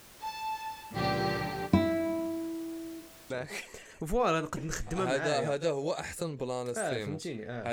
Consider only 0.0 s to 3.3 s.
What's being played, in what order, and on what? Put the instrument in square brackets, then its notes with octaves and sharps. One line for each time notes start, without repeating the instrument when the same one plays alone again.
[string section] A5
C#2 A#2 D3 F3 G4
[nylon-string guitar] E4